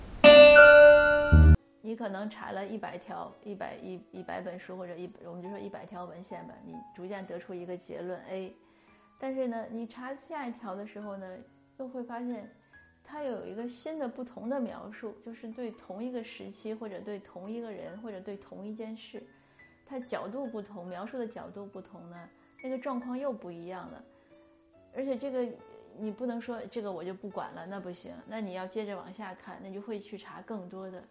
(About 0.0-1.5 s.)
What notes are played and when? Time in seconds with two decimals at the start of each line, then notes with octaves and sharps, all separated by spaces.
0.24 D4
0.56 D5 F6 F#6
1.32 D#2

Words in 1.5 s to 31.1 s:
你可能查了一百条、一百一一百本书，或者一我们就说一百条文献吧，你逐渐得出一个结论 A，但是呢，你查下一条的时候呢，又会发现，它有一个新的、不同的描述，就是对同一个时期，或者对同一个人，或者对同一件事，它角度不同，描述的角度不同呢，那个状况又不一样了，而且这个。你不能说这个我就不管了，那不行。那你要接着往下看，那就会去查更多的。